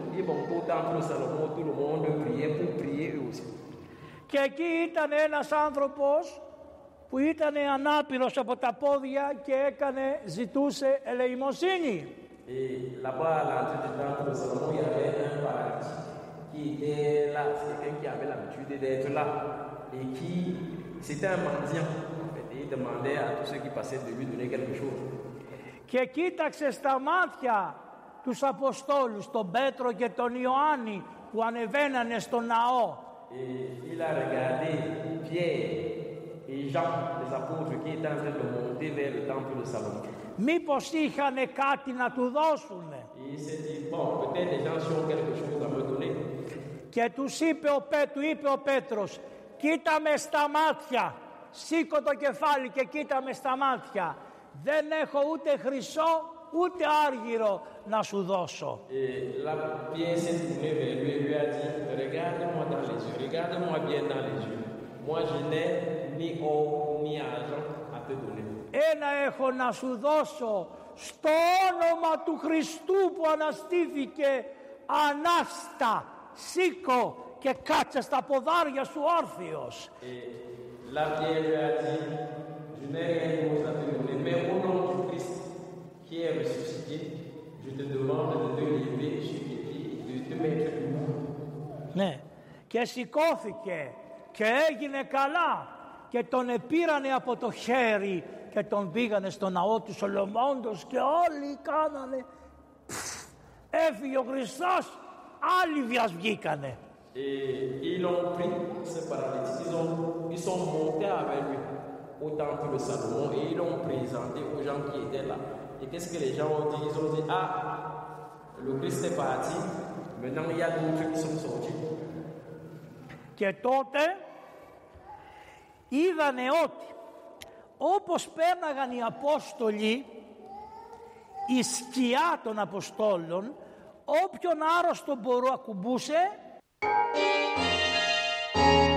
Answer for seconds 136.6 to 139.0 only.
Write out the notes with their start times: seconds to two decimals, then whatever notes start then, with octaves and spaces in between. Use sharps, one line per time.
136.82 G#3 A#4 G5 C#7
137.14 D4 G4 G#4
137.55 F2 D#5 F5
137.92 G#6
138.54 E1 G#3 C#4 G#4 A#5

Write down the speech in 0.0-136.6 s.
ils vont tout le temps pour le Salomon, tout le monde prier pour prier eux aussi. Και εκεί ήταν ένας άνθρωπος που ήταν ανάπηρος από τα πόδια και έκανε, ζητούσε ελεημοσύνη. Et là-bas, à l'entrée du temple de Salomon, il y avait un paralytique qui était là, c'est quelqu'un qui avait l'habitude d'être là et qui, c'était un mendiant. En fait, et il demandait à tous ceux qui passaient de lui donner quelque chose. Και κοίταξε στα μάτια Τους Αποστόλους, τον Πέτρο και τον Ιωάννη που ανεβαίνανε στο ναό Et il a regardé Pierre et Jean, les apôtres qui étaient en train de monter vers le temple de Salomon. Μήπως είχαν κάτι να του δώσουν. Et il s'est dit, bon, peut-être les gens qui ont quelque chose à me donner. Και τους είπε ο, Πέ, του είπε ο Πέτρος, κοίτα με στα μάτια, σήκω το κεφάλι και κοίτα με στα μάτια. Δεν έχω ούτε χρυσό Ούτε άργυρο να σου δώσω ένα. Έχω να σου δώσω στο όνομα του Χριστού που αναστήθηκε. Ανάστα, σήκω και κάτσε στα ποδάρια σου, Όρθιος. Και η πιέρα μου έχει δείξει: Δεν έχω να σου δώσω qui est ressuscité, je te demande de te lever sur tes pieds et de te mettre debout. Ναι. Και σηκώθηκε και έγινε καλά και τον επήρανε από το χέρι και τον πήγανε στο ναό του Σολομώντος και όλοι κάνανε «Πφ, έφυγε ο Χριστός άλλοι βιας βγήκανε Et ils l'ont pris, ce paralytique, ils, ont, ils sont montés avec lui au temple de Salomon et ils l'ont présenté aux gens qui étaient là. Et qu'est-ce que les gens ont dit Ils ont dit Ah, le Christ est parti. Και τότε είδανε ότι όπως πέρναγαν οι Απόστολοι η σκιά των Αποστόλων όποιον άρρωστο μπορούσε ακουμπούσε